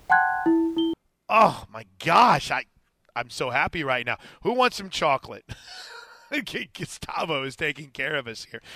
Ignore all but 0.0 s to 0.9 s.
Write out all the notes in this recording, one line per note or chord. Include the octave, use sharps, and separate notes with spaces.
F#5 G5 A5 C6 F#6 G#6
E4
E4 G7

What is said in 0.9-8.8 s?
Oh, my gosh. I, I'm so happy right now. Who wants some chocolate? Gustavo is taking care of us here.